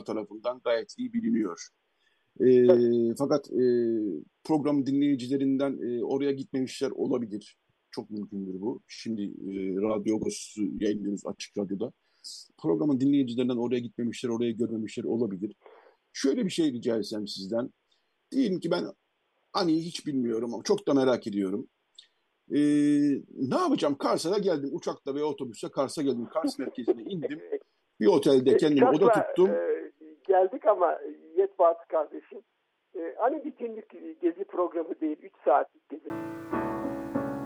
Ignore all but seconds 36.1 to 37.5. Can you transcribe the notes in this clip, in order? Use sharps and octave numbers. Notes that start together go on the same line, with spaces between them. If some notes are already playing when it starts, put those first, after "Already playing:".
Already playing: A2 E3 A3 D4 E4
C#2 B2 A3 D4 E4
C#4
C#2 B2 A3 C#4 D4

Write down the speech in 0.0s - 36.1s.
tarafından gayet iyi biliniyor. E, fakat e, program dinleyicilerinden e, oraya gitmemişler olabilir. Çok mümkündür bu. Şimdi e, Radyo Agos yayınlıyoruz Açık Radyo'da. Programın dinleyicilerinden oraya gitmemişler, oraya görmemişler olabilir. Şöyle bir şey rica etsem sizden. Diyelim ki ben Ani'yi hiç bilmiyorum ama çok da merak ediyorum. Ee, ne yapacağım? Kars'a geldim. Uçakla ve otobüsle Kars'a geldim. Kars merkezine indim. Bir otelde kendime oda tuttum. E, geldik ama Yetbat kardeşim. E, Ani bir günlük gezi programı değil. 3 saatlik gezi